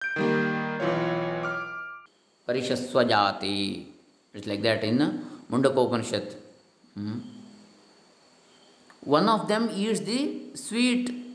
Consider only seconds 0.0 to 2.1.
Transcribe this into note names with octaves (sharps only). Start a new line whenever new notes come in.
G6 D7
D#3 G3 A#3
B1 E3 F4 C#5
D6 F6